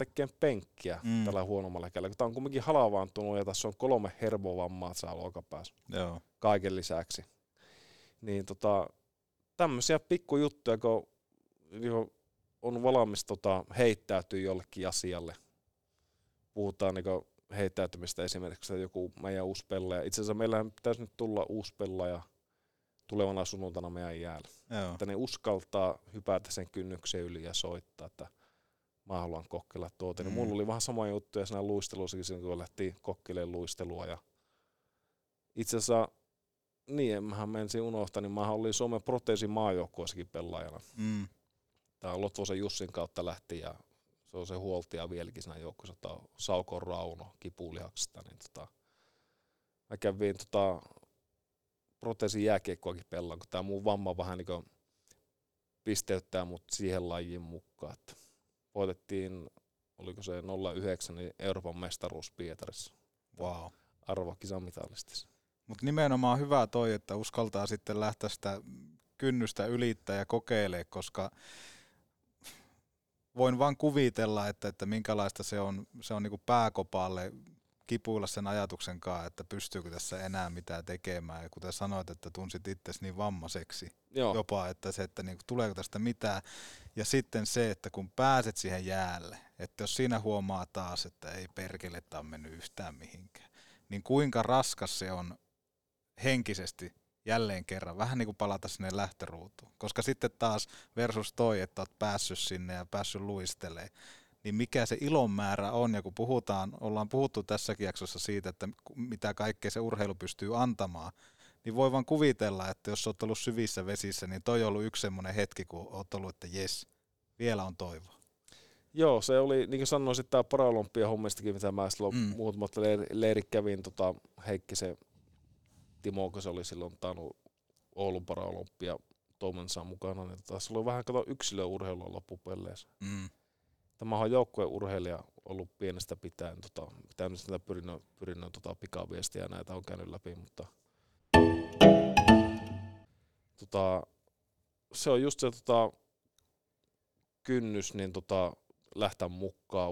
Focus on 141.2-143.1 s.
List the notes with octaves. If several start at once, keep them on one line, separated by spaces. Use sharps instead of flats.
E2 A5
C#3 E3 G3
G#5
A2 A5